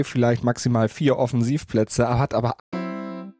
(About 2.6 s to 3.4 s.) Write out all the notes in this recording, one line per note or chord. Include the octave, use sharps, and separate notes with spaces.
F#3 C4 E4
G3
F#3
G3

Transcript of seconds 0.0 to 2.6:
vielleicht maximal vier Offensivplätze, er hat aber